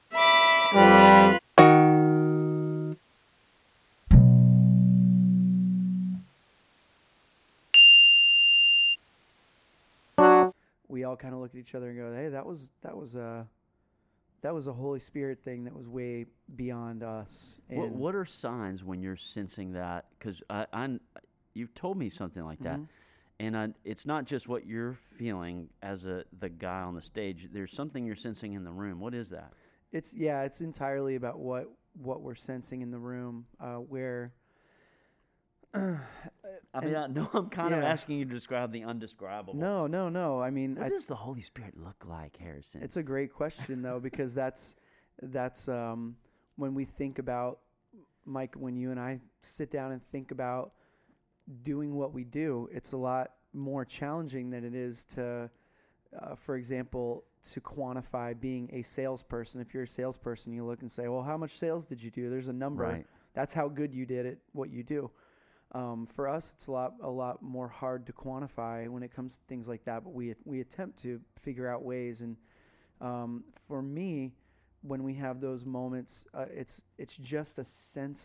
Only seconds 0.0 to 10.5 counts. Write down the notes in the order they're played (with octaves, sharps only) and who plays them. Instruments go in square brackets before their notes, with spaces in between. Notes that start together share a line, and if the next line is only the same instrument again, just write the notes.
[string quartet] E5 B5 D6
[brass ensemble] F2 G3 [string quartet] F4 B4
[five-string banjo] D#3 F#4 F#5
[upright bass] B2 F#3
[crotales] F7
[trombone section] F#3 F#4 [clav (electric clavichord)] D4